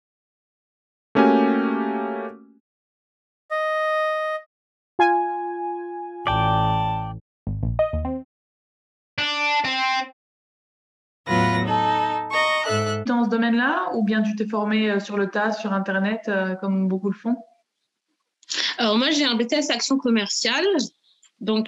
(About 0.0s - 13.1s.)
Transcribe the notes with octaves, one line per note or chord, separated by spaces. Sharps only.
A3 A#3 C#4 F#4 G4 G#5
D#5
F4 G#5
A1 D5 G5 A5
G#1
A#1
D#5
D#2
C4
D4
C4
E2 A2 F#3 F4 B4 A#6
D#4 A4
D#5 A#5 C#6
G#2 A4 E5 F#6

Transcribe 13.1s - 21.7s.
dans ce domaine-là ou bien tu t'es formé euh, sur le tas, sur Internet, euh, comme beaucoup le font? Alors moi, j'ai un BTS Action commerciale. Donc